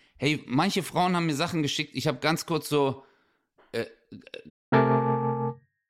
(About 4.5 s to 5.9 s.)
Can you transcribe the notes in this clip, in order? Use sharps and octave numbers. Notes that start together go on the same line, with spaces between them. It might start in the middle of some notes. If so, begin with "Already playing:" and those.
C3 A3 A#4 G#5 A5 D6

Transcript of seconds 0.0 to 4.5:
Hey, manche Frauen haben mir Sachen geschickt. Ich habe ganz kurz so äh, äh,